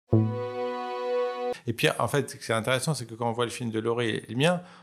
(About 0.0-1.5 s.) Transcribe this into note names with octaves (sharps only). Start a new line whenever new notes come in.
A2 B3 F#4 B4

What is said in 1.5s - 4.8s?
Et puis, en fait, ce qui est intéressant, c'est que quand on voit le film de Laurie et le mien,